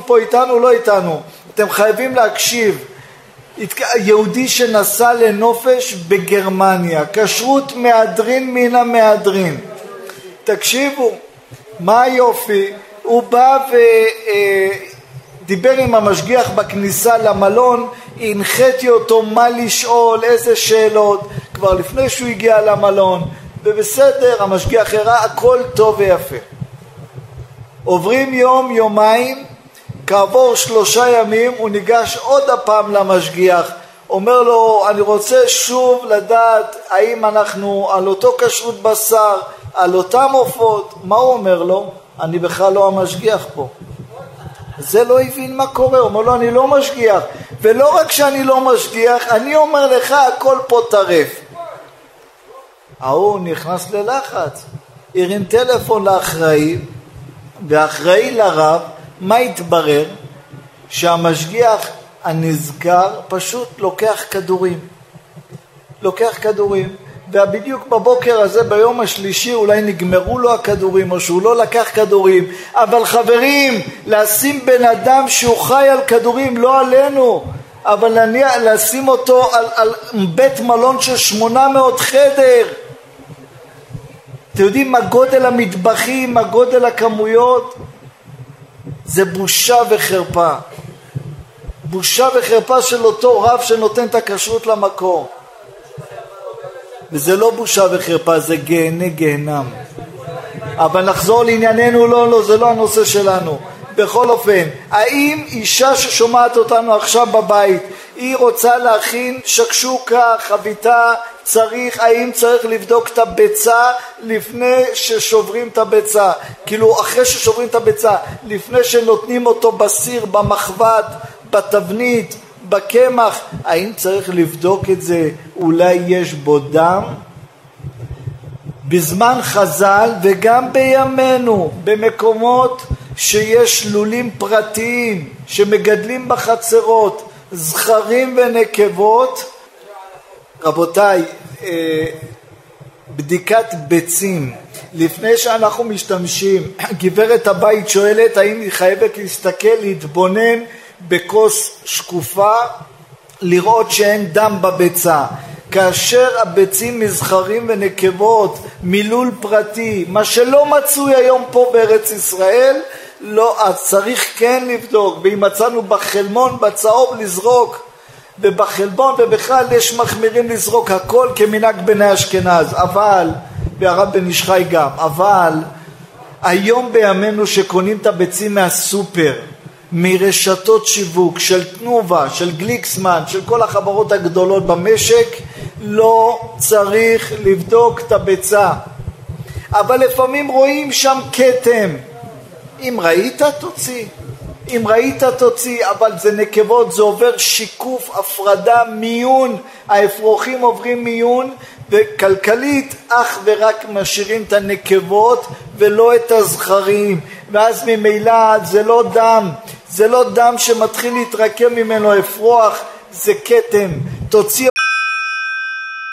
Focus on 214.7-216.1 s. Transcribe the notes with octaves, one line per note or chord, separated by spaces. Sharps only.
E6 G6 D#7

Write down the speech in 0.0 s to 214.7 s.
פה איתנו, לא איתנו. אתם חייבים להקשיב. יהודי שנסע לנופש בגרמניה, כשרות מהדרין מן המהדרין. תקשיבו, מה היופי? הוא בא ודיבר עם המשגיח בכניסה למלון, הנחיתי אותו מה לשאול, איזה שאלות, כבר לפני שהוא הגיע למלון, ובסדר, המשגיח הראה, הכל טוב ויפה. עוברים יום, יומיים, כעבור שלושה ימים הוא ניגש עוד הפעם למשגיח, אומר לו, אני רוצה שוב לדעת האם אנחנו על אותו כשרות בשר, על אותם עופות, מה הוא אומר לו? אני בכלל לא המשגיח פה. זה לא הבין מה קורה, הוא אומר לו, אני לא משגיח. ולא רק שאני לא משגיח, אני אומר לך, הכל פה טרף. ההוא נכנס ללחץ, הרים טלפון לאחראי, והאחראי לרב, מה התברר? שהמשגיח הנזכר פשוט לוקח כדורים. לוקח כדורים. ובדיוק בבוקר הזה, ביום השלישי, אולי נגמרו לו הכדורים, או שהוא לא לקח כדורים. אבל חברים, לשים בן אדם שהוא חי על כדורים, לא עלינו, אבל לשים אותו על, על בית מלון של 800 חדר, אתם יודעים מה גודל המטבחים, מה גודל הכמויות? זה בושה וחרפה. בושה וחרפה של אותו רב שנותן את הכשרות למקום. וזה לא בושה וחרפה, זה גהנה גהנם. אבל נחזור לענייננו, לא, לא, זה לא הנושא שלנו. בכל אופן, האם אישה ששומעת אותנו עכשיו בבית, היא רוצה להכין שקשוקה, חביתה, צריך, האם צריך לבדוק את הביצה לפני ששוברים את הביצה, כאילו אחרי ששוברים את הביצה, לפני שנותנים אותו בסיר, במחבת, בתבנית, בקמח, האם צריך לבדוק את זה, אולי יש בו דם? בזמן חז"ל וגם בימינו, במקומות שיש לולים פרטיים שמגדלים בחצרות זכרים ונקבות, רבותיי, אה, בדיקת ביצים, לפני שאנחנו משתמשים, גברת הבית שואלת האם היא חייבת להסתכל, להתבונן בכוס שקופה, לראות שאין דם בביצה. כאשר הביצים מזכרים ונקבות מלול פרטי, מה שלא מצוי היום פה בארץ ישראל, לא, אז צריך כן לבדוק, ואם מצאנו בחלמון בצהוב לזרוק, ובחלבון ובכלל יש מחמירים לזרוק הכל כמנהג בני אשכנז, אבל, והרב בן איש חי גם, אבל היום בימינו שקונים את הביצים מהסופר, מרשתות שיווק של תנובה, של גליקסמן, של כל החברות הגדולות במשק, לא צריך לבדוק את הביצה. אבל לפעמים רואים שם כתם. אם ראית, תוציא. אם ראית תוציא, אבל זה נקבות, זה עובר שיקוף, הפרדה, מיון, האפרוחים עוברים מיון, וכלכלית אך ורק משאירים את הנקבות ולא את הזכרים, ואז ממילא זה לא דם, זה לא דם שמתחיל להתרקם ממנו אפרוח, זה כתם, תוציא